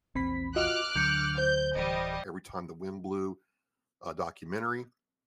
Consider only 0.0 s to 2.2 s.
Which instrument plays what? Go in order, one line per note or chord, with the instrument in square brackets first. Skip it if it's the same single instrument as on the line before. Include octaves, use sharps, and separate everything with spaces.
[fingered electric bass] A#1 E2 [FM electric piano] C4 B5 B6
[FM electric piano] F4 F#4 D#5 [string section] D6 F6 F#6
[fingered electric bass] D2 F#3 [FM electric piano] D3 [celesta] G6 C#7
[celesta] C5 [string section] G6
[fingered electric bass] D1 E3 [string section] G3 D#5